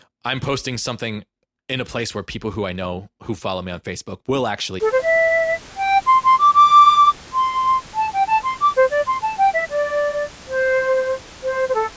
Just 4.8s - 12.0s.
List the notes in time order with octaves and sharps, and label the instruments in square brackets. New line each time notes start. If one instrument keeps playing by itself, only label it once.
[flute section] A4
C5
E5
G5
C6
C6
D6
D6
C6
A5
G5
A5
C6
D6
C5
D5
C6
A5
G5
E5
D5
C5
C5
C5
A4